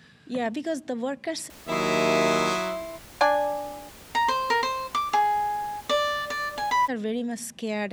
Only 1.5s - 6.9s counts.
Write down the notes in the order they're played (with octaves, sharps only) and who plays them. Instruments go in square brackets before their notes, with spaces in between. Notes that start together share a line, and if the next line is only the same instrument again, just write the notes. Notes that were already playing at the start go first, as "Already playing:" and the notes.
[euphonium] D#2 [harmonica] F#3 E5 D#6 [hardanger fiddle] E4 C6
[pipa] D4 D5 G#5
[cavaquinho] A#5
C5
A#4
C5
D6
G#4
D5
D5
G#5
B5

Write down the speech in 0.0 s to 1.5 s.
Yeah, because the workers